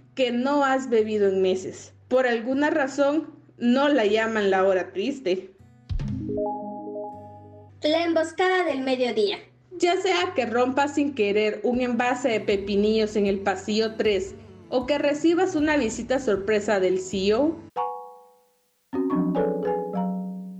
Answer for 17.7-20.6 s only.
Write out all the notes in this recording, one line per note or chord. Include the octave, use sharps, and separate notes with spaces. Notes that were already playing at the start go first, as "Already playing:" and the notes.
B4 F#5 G#5 A#5 C#6
C4 C#4 F#4
F3 F#3 C4 D4 C#6
G#4 A4 B4 C#5 D5 G#5
G#4 B4 G#5
F#3 F5 A#5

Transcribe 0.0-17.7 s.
que no has bebido en meses. Por alguna razón, no la llaman la hora triste. La emboscada del mediodía. Ya sea que rompas sin querer un envase de pepinillos en el pasillo 3 o que recibas una visita sorpresa del CEO,